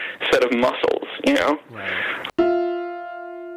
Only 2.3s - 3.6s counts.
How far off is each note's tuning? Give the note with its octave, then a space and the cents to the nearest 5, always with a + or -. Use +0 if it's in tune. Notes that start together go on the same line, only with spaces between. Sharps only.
F4 +0 E5 +0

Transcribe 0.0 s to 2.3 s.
set of muscles, you know. Right.